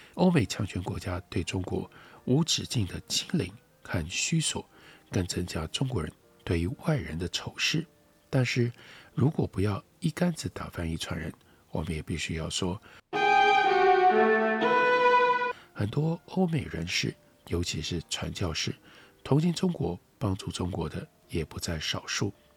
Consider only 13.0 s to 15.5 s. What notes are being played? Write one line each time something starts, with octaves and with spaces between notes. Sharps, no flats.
G#4 G5
F#4 G4
A3
B4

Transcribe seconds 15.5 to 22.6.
很多欧美人士，尤其是传教士，同情中国、帮助中国的也不在少数。”